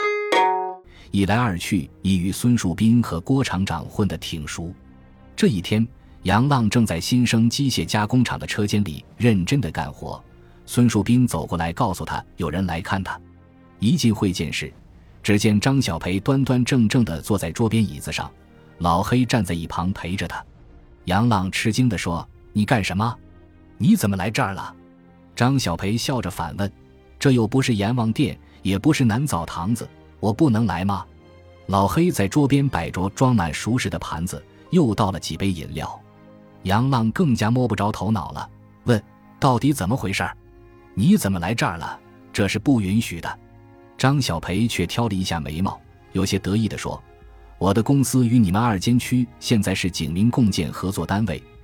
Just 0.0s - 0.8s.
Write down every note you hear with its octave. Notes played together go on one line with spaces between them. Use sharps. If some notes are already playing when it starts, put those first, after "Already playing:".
Already playing: G#4
F#3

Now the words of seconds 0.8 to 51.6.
一来二去，已与孙树斌和郭厂长混得挺熟。这一天。杨浪正在新生机械加工厂的车间里认真的干活，孙树斌走过来告诉他有人来看他。一进会见室，只见张小培端端正正的坐在桌边椅子上，老黑站在一旁陪着他。杨浪吃惊的说：“你干什么？你怎么来这儿了？”张小培笑着反问：“这又不是阎王殿，也不是南澡堂子，我不能来吗？”老黑在桌边摆着装满熟食的盘子，又倒了几杯饮料。杨浪更加摸不着头脑了，问：“到底怎么回事？你怎么来这儿了？这是不允许的。”张小培却挑了一下眉毛，有些得意地说：“我的公司与你们二监区现在是警民共建合作单位，